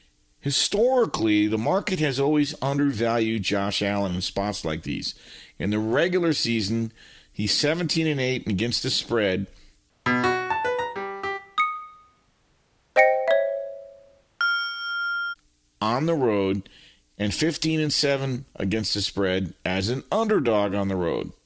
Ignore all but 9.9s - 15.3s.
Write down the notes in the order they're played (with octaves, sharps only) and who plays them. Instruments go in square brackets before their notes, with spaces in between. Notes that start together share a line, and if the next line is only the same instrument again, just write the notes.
[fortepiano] B2
F#4
A5
B4
A#5
G3
G4
[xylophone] D#6 C#7
C5 D#5 G5 A#6 C#7
C#5 E5
[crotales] F6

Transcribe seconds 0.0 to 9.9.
Historically, the market has always undervalued Josh Allen in spots like these. In the regular season, he's 17 and 8 against the spread